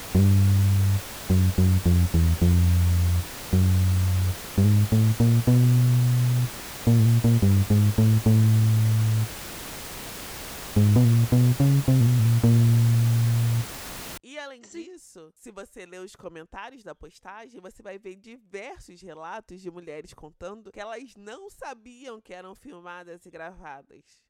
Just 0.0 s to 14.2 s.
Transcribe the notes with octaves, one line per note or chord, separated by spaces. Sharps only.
F#2
G2
F#2
F#2
F2
E2
F2
F#2
G2
G#2
A2
A#2
B2
A#2
A2
A#2
A#2
G2
G#2
A2
A2
G#2
B2
A#2
B2
C#3
C3
A#2
B2
A2
A#2
A#2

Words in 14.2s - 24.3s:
E além Sim. disso, se você ler os comentários da postagem, você vai ver diversos relatos de mulheres contando que elas não sabiam que eram filmadas e gravadas.